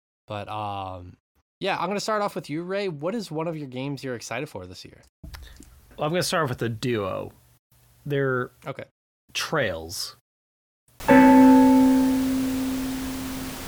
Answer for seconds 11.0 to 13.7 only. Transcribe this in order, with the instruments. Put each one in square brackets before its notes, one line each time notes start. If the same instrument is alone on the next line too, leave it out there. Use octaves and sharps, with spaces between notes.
[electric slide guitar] C4 B4 C#5 A5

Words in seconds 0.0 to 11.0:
But um, yeah, I'm gonna start off with you, Ray. What is one of your games you're excited for this year? Well, I'm going to start off with the duo. They're Okay. Trails.